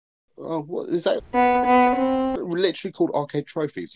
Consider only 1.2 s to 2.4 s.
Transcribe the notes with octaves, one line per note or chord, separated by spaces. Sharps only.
B3
B3
C4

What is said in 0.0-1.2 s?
Oh, what is that?